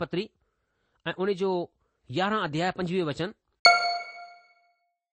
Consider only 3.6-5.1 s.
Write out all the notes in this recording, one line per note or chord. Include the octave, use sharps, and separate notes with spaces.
F5 C#7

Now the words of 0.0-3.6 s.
पत्री ऐं उन जो यारहं अध्याय पंजवीह वचन